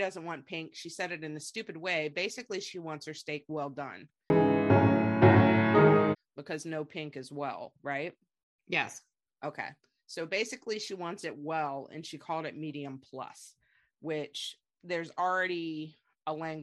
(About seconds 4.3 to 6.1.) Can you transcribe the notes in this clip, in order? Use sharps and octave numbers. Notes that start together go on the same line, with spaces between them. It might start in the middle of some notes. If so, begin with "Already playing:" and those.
Already playing: C#3 E3 G#3 D#4 G#4
A2 F#3 C#4
A2 F#3 C#4 F#4
D#3 G#3 D#4 G#4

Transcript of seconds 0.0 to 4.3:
doesn't want pink, she said it in a stupid way. Basically, she wants her steak well done